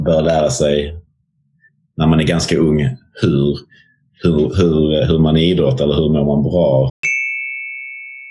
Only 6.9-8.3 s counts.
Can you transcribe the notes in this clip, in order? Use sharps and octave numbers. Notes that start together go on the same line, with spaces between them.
C#7 D7 E7